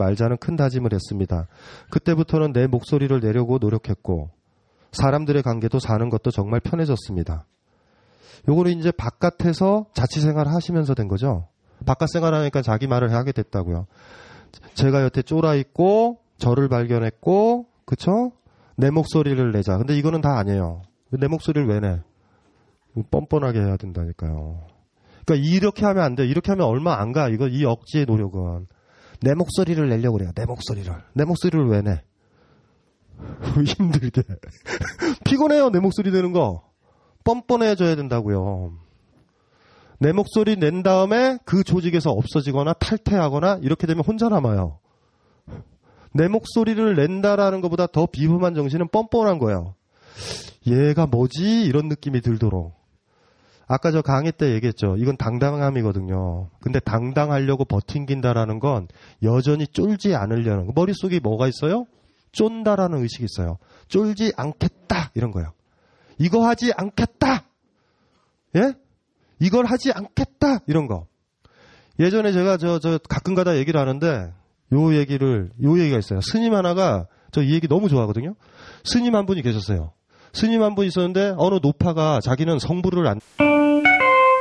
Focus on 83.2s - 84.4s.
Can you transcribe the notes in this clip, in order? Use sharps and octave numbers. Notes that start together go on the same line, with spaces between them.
D4
F#5
C5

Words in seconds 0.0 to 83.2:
말자는 큰 다짐을 했습니다. 그때부터는 내 목소리를 내려고 노력했고, 사람들의 관계도 사는 것도 정말 편해졌습니다. 요거는 이제 바깥에서 자취 생활 하시면서 된 거죠. 바깥 생활하니까 자기 말을 하게 됐다고요. 제가 여태 쫄아 있고 저를 발견했고 그쵸? 내 목소리를 내자. 근데 이거는 다 아니에요. 내 목소리를 왜 내? 뻔뻔하게 해야 된다니까요. 그러니까 이렇게 하면 안 돼. 이렇게 하면 얼마 안 가. 이거 이 억지의 노력은 내 목소리를 내려고 그래요. 내 목소리를. 내 목소리를 왜 내? 힘들게. 피곤해요. 내 목소리 내는 거. 뻔뻔해져야 된다고요. 내 목소리 낸 다음에 그 조직에서 없어지거나 탈퇴하거나 이렇게 되면 혼자 남아요. 내 목소리를 낸다라는 것보다 더 비범한 정신은 뻔뻔한 거예요. 얘가 뭐지? 이런 느낌이 들도록. 아까 저 강의 때 얘기했죠. 이건 당당함이거든요. 근데 당당하려고 버팅긴다라는 건 여전히 쫄지 않으려는 거. 머릿속에 뭐가 있어요? 쫀다라는 의식이 있어요. 쫄지 않겠다 이런 거예요. 이거 하지 않겠다. 예? 이걸 하지 않겠다 이런 거. 예전에 제가 저저 가끔가다 얘기를 하는데 요 얘기를 요 얘기가 있어요. 스님 하나가 저이 얘기 너무 좋아하거든요. 스님 한 분이 계셨어요. 스님 한분 있었는데 어느 노파가 자기는 성불을 안